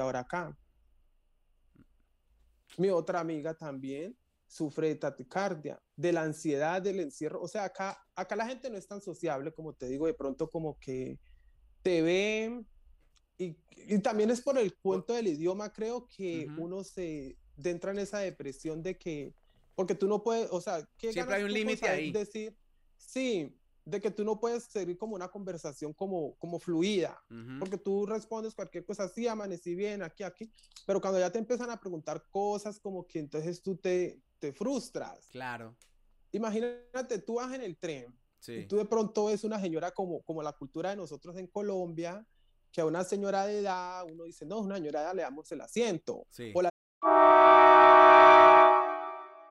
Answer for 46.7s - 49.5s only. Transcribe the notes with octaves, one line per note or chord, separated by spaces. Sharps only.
D#4 F#4 G4 E5 G#5 D6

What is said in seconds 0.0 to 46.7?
ahora acá. Mi otra amiga también sufre de taticardia, de la ansiedad, del encierro. O sea, acá, acá la gente no es tan sociable, como te digo, de pronto como que te ven y, y también es por el cuento del idioma, creo que uno se entra en esa depresión de que porque tú no puedes, o sea, ¿qué Siempre hay un límite ahí. Decir, sí, de que tú no puedes seguir como una conversación como, como fluida, porque tú respondes cualquier cosa así, amanecí bien, aquí, aquí, pero cuando ya te empiezan a preguntar cosas como que entonces tú te, te frustras. Claro. Imagínate, tú vas en el tren sí. y tú de pronto ves una señora como, como la cultura de nosotros en Colombia, que a una señora de edad uno dice, no, una señora de edad le damos el asiento o la